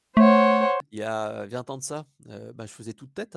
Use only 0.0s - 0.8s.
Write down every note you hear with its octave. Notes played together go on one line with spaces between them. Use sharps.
A3 C5 C#5 F#5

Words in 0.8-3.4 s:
il y a 20 ans de ça, bah, je faisais toute tête.